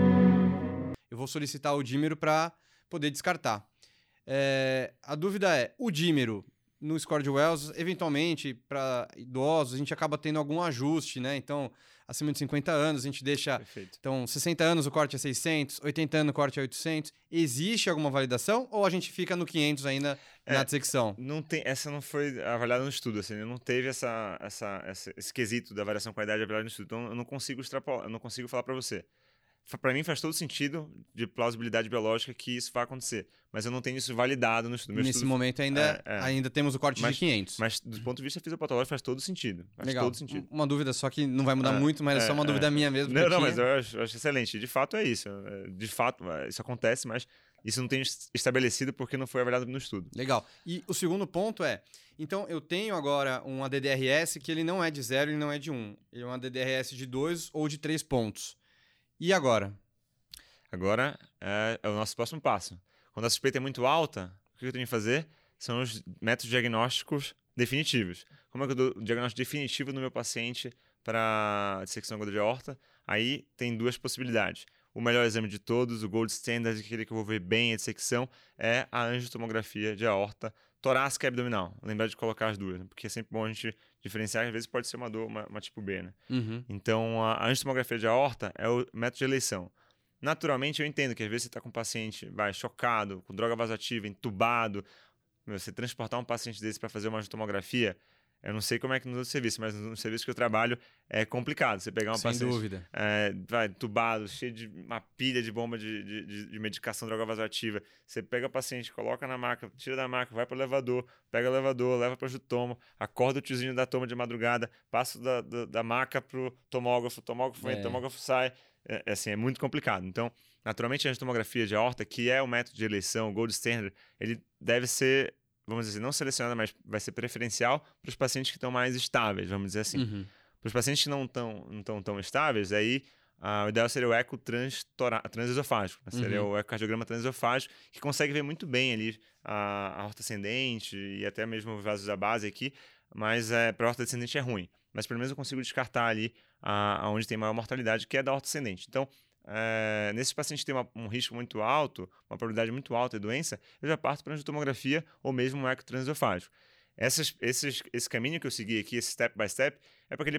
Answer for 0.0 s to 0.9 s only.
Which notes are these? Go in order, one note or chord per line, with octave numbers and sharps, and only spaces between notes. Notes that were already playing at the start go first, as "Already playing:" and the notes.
Already playing: F#2 C#3 F#3 B3
C3 D#3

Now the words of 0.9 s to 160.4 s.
eu vou solicitar o dímero para poder descartar. É, a dúvida é, o dímero no score de Wells, eventualmente, para idosos, a gente acaba tendo algum ajuste, né? Então, acima de 50 anos, a gente deixa. Perfeito. Então, 60 anos o corte é 600, 80 anos o corte é 800. Existe alguma validação ou a gente fica no 500 ainda é, na dissecção? Não tem, essa não foi avaliada no estudo, assim, não teve essa, essa, esse quesito da variação qualidade avaliada no estudo. Então, eu não consigo extrapolar, eu não consigo falar para você para mim faz todo sentido de plausibilidade biológica que isso vai acontecer, mas eu não tenho isso validado no estudo. Meu Nesse estudo... momento ainda, é, é. ainda temos o corte mas, de 500. Mas do ponto de vista fisiopatológico faz todo sentido. Faz Legal. todo sentido. Uma dúvida só que não vai mudar é, muito, mas é, só uma é. dúvida minha mesmo. Não, não, mas eu acho, eu acho, excelente. De fato é isso. É, de fato, isso acontece, mas isso não tem estabelecido porque não foi avaliado no estudo. Legal. E o segundo ponto é, então eu tenho agora um ADDRS que ele não é de 0, ele não é de 1. Um. Ele é um ADDRS de 2 ou de 3 pontos. E agora? Agora é, é, o nosso próximo passo. Quando a suspeita é muito alta, o que eu tenho que fazer são os métodos diagnósticos definitivos. Como é que eu dou o diagnóstico definitivo no meu paciente para dissecção aguda de aorta? Aí tem duas possibilidades. O melhor exame de todos, o gold standard, aquele que eu vou ver bem a dissecção, é a angiotomografia de aorta torácica e abdominal. Lembrar de colocar as duas, né? porque é sempre bom a gente diferenciar, às vezes pode ser uma dor, uma, uma tipo B, né? Uhum. Então, a angiotomografia de aorta é o método de eleição. Naturalmente, eu entendo que às vezes você está com um paciente vai, chocado, com droga vasoativa, entubado, você transportar um paciente desse para fazer uma angiotomografia eu não sei como é que no outro serviço, mas no serviço que eu trabalho é complicado. Você pegar um Sem paciente dúvida. É, vai, tubado, cheio de uma pilha de bomba de, de, de medicação, droga vasoativa. Você pega o paciente, coloca na maca, tira da maca, vai para o elevador, pega o elevador, leva para o tomo, acorda o tiozinho da toma de madrugada, passa da, da, da maca para o tomógrafo, o tomógrafo é. entra, o tomógrafo sai. É, é, assim, é muito complicado. Então, naturalmente, a tomografia de aorta, que é o método de eleição, o gold standard, ele deve ser vamos dizer, não selecionada, mas vai ser preferencial para os pacientes que estão mais estáveis, vamos dizer assim. Uhum. Para os pacientes que não estão não tão, tão estáveis, aí uh, o ideal seria o eco transesofágico, né? seria uhum. o ecocardiograma transesofágico, que consegue ver muito bem ali a, a horta ascendente e até mesmo os vasos da base aqui, mas é, para a horta descendente é ruim. Mas pelo menos eu consigo descartar ali a, aonde tem maior mortalidade, que é da horta ascendente. Então, é, nesses pacientes que têm uma, um risco muito alto, uma probabilidade muito alta de doença, eu já parto para a tomografia ou mesmo um eco transesofágico. Essas, esses, esse caminho que eu segui aqui, esse step by step, é para aquele